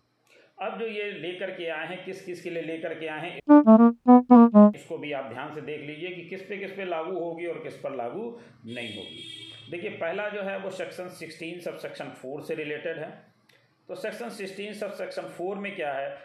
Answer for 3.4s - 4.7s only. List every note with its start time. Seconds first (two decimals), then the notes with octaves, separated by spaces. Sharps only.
3.49 D4
3.67 A3
3.78 A#3
4.08 B3
4.31 B3
4.36 A#3
4.55 G#3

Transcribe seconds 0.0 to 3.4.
अब जो ये लेकर के आए हैं, किस किस के लिए लेकर के आए हैं,